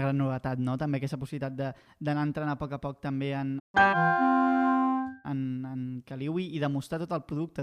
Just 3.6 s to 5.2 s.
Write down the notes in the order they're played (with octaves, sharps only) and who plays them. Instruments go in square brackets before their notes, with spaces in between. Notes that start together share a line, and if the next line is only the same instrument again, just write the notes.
[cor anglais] G3 [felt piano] G5 G6
[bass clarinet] E3 [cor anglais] F4
[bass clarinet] C4